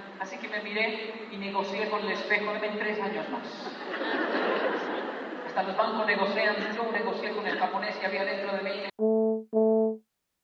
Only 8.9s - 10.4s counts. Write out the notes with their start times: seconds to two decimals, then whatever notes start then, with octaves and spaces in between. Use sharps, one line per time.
9.00 A3
9.54 A3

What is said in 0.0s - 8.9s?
Así que me miré y negocié con el espejo, deme tres años más. Hasta los bancos negocian, yo negocié con el japonés que había dentro de mí